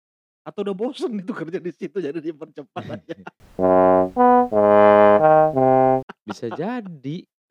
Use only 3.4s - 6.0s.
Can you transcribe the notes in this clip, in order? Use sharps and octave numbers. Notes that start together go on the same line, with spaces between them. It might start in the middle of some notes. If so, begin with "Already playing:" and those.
F#2
B3
G#2
D#3
C3